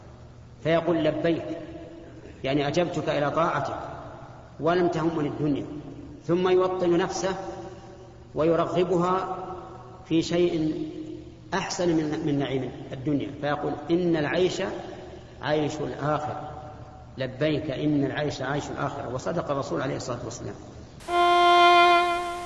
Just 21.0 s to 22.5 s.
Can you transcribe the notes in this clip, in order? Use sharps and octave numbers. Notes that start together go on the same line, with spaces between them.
F4